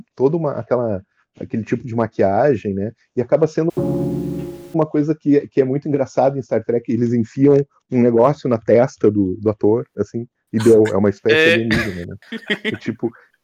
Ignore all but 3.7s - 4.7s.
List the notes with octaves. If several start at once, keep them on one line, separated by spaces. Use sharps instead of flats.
D2 C#3 F3